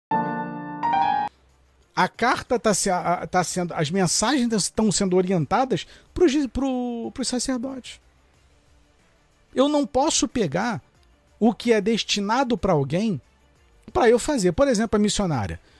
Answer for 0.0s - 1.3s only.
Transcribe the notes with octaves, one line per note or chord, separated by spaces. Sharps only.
D3 F3 A#3 D4 A5
A#5
G5
G#5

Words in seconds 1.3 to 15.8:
A carta está se, tá sendo. As mensagens estão sendo orientadas para pro, os sacerdotes. Eu não posso pegar o que é destinado para alguém para eu fazer. Por exemplo, a missionária.